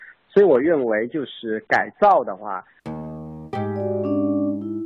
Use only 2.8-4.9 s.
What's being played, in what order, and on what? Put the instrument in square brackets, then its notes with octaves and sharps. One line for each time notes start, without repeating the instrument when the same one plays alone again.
[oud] D#2
G#2 G4
[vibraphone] F#4 D5
C#4 D4 D5
E4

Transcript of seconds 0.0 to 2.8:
所以我认为就是改造的话。